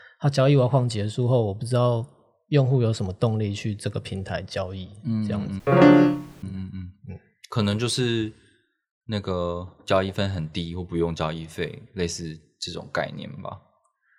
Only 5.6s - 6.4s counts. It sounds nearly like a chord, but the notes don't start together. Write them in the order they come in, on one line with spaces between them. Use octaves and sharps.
C#3 F3 F#3 D4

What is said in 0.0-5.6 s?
他交易挖矿结束后，我不知道用户有什么动力去这个平台交易，这样子。